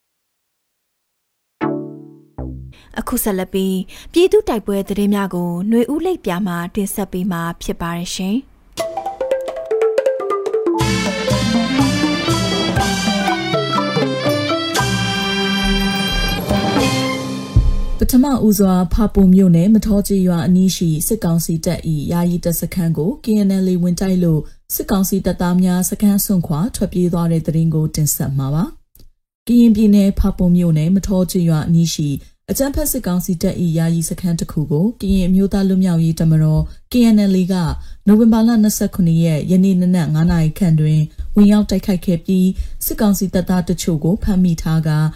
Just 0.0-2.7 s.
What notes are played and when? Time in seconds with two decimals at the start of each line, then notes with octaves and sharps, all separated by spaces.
1.61 D3 A3 D4 E4 F#4 A4
2.38 C2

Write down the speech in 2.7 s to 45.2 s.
အခုဆက်လက်ပြီးပြည်သူတိုက်ပွဲသတင်းများကိုຫນွေဦးလိပ်ပြမှာတင်ဆက်ပေးမှာဖြစ်ပါတယ်ရှင်။ပထမဦးစွာဖာပုံမြို့နယ်မထောကြီးရွာအနီးရှိစစ်ကောင်စီတပ်၏ ယာယီတပ်စခန်းကို KNL ဝင်တိုက်လို့ စစ်ကောင်စီတပ်သားများစခန်းဆွန့်ခွာထွက်ပြေးသွားတဲ့တဲ့ရင်ကိုတင်ဆက်မှာပါ။ကရင်ပြည်နယ်ဖာပုံမြို့နယ်မထောကြီးရွာအနီးရှိအကြမ်းဖက်စစ်ကောင်စီတပ်၏ယာယီစခန်းတစ်ခုကိုကရင်အမျိုးသားလူမျိုးရေးတမတော် KNL က နိုဝင်ဘာလ 29ရက်ယနေ့နနက်9နာရီခန့်တွင် ဝင်ရောက်တိုက်ခိုက်ခဲ့ပြီးစစ်ကောင်စီတပ်သားတချို့ကိုဖမ်းမိထားက